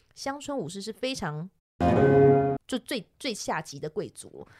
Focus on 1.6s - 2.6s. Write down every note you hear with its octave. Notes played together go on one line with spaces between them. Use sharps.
F2
B2
C#3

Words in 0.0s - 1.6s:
乡村武士是非常。